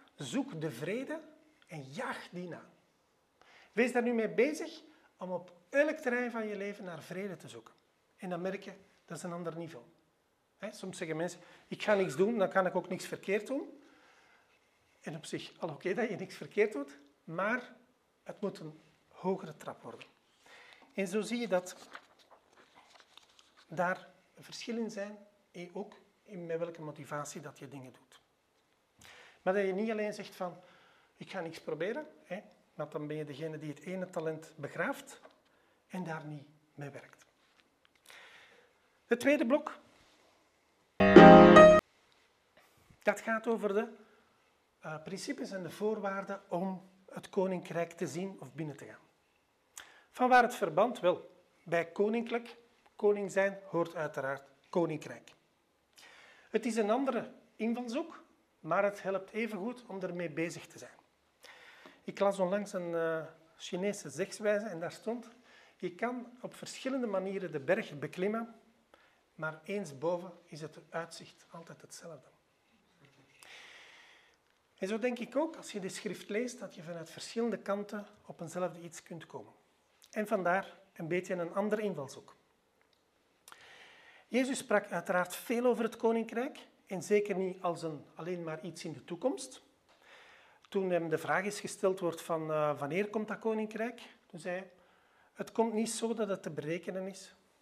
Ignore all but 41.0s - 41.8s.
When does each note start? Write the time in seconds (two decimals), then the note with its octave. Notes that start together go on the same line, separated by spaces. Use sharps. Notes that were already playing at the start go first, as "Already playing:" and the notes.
Already playing: G2 D#5
41.16 F3 G#3 C4 D#4
41.56 D#5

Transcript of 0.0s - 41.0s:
zoek de vrede en jaag die na. Wees daar nu mee bezig om op elk terrein van je leven naar vrede te zoeken. En dan merk je, dat is een ander niveau. soms zeggen mensen, ik ga niks doen, dan kan ik ook niks verkeerd doen. En op zich, al oké dat je niks verkeerd doet, maar het moet een hogere trap worden. En zo zie je dat daar verschillen zijn, en ook in met welke motivatie dat je dingen doet. Maar dat je niet alleen zegt van, ik ga niks proberen, hè, want dan ben je degene die het ene talent begraaft en daar niet mee werkt. Het tweede blok,